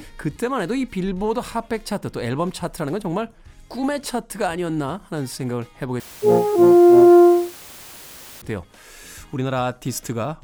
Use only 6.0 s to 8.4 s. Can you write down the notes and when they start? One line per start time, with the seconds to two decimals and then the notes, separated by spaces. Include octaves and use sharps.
6.23 A#2 F3 G#4
6.56 A#2 F3 F4
6.89 B2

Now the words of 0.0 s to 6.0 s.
그때만 해도 이 빌보드 핫백 차트 또 앨범 차트라는 건 정말 꿈의 차트가 아니었나 하는 생각을 해보게